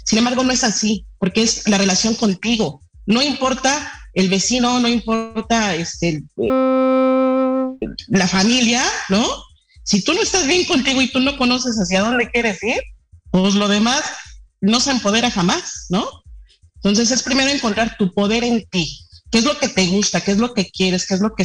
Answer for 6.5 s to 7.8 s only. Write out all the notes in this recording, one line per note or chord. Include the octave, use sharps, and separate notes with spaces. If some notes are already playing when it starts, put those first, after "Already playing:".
Already playing: C4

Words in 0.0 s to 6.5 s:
Sin embargo, no es así, porque es la relación contigo. No importa el vecino, no importa este,